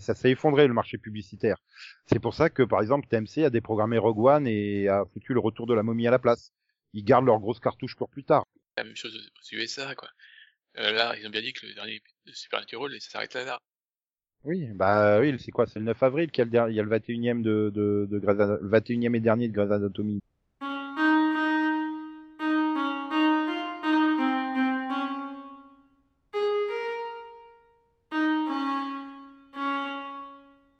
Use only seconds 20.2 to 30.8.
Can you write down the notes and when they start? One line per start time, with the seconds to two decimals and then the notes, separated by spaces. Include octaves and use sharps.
20.61 C#4
20.97 D#4
21.32 D#4
22.40 D#4
22.76 C#4
23.11 D#4
23.47 F4
23.83 D#4
24.18 C4
24.55 C4
24.90 C#4
26.33 G#4
26.69 A#4
28.12 D#4
28.48 C#4
29.55 C#4